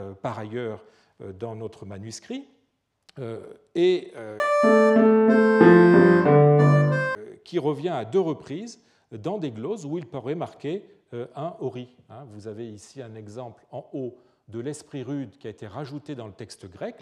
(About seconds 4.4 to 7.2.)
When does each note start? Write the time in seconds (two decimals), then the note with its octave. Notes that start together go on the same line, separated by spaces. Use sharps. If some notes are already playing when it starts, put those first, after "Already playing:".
Already playing: D5
4.63 A3
4.96 A3
5.28 A3 C5
5.61 F3
5.94 G2
6.25 D3
6.58 G1 D5
6.91 C5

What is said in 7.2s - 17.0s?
qui revient à deux reprises dans des gloses où il paraît marqué euh, un ori. Hein. Vous avez ici un exemple en haut de l'esprit rude qui a été rajouté dans le texte grec.